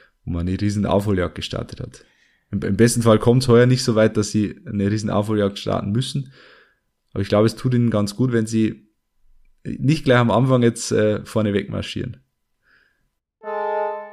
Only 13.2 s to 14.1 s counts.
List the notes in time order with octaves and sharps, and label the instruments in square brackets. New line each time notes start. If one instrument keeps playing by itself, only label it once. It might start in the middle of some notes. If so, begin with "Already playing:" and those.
[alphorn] G#3 [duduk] A4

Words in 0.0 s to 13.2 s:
wo man eine riesen Aufholjagd gestartet hat. Im, im besten Fall kommt es heuer nicht so weit, dass sie eine riesen Aufholjagd starten müssen. Aber ich glaube, es tut ihnen ganz gut, wenn sie nicht gleich am Anfang jetzt äh, vorne wegmarschieren.